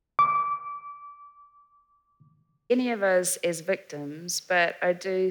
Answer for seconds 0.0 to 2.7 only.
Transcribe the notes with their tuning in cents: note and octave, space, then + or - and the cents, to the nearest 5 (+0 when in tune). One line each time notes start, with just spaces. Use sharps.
D6 -20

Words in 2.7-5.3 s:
any of us as victims, but I do